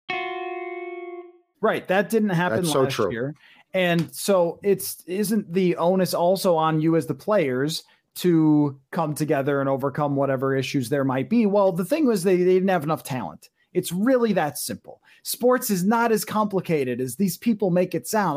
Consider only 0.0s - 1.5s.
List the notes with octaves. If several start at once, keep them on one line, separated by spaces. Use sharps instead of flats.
F4 F#4